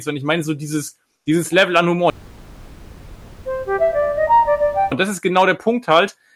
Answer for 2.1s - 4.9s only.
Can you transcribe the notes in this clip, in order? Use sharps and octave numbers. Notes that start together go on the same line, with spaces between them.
C5
G4
E5
D5
D#5
A#5
D5
D5
G5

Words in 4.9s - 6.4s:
Und das ist genau der Punkt halt,